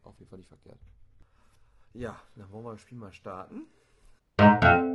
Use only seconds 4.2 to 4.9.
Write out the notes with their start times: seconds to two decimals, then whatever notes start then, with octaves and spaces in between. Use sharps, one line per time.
4.39 G#2
4.62 F2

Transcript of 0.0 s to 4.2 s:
Auf jeden Fall nicht verkehrt. Ja, dann wollen wir das Spiel mal starten.